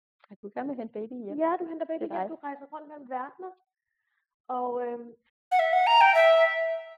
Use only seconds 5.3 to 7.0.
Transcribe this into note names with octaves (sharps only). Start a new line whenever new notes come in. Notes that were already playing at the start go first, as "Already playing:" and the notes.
F#5
E5
F#5
A#5
G5
E5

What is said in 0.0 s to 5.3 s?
Jeg kunne gerne vil hente baby hjem. Ja, du henter baby hjem, du rejser rundt mellem verdener. Og, øhm,